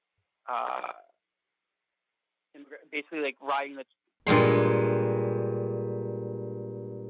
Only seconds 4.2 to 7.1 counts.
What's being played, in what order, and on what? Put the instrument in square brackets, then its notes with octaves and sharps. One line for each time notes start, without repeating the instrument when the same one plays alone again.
[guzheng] G2 A#2 G#3 C6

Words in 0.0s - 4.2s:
uh, basically like riding the